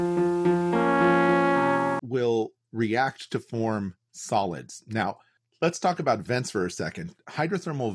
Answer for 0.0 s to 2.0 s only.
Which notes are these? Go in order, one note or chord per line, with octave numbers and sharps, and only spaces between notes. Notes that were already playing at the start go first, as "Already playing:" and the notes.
Already playing: F3
F3
F3
A#3 C#4
F3
F3
C3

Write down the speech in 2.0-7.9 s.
will react to form solids. Now, Let's talk about vents for a second. Hydrothermal